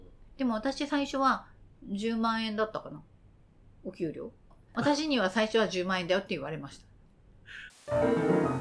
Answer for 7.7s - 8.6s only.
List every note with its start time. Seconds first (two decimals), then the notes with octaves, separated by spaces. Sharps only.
7.88 A#1 D5
8.01 A3 A#3 C4 E4 A#4
8.16 D#3 E3 C4 A4 A#4
8.28 D#3 F#3 A3 B3 C#4 F4
8.42 F#1 C3 D#6